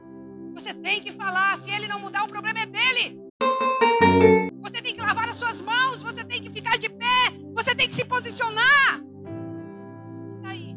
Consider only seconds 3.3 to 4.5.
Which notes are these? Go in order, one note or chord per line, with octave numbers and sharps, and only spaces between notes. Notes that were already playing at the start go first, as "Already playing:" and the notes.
C5
C5
A#4
F#2 A#4
A4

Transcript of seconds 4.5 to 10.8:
Você tem que lavar as suas mãos. Você tem que ficar de pé. Você tem que se posicionar.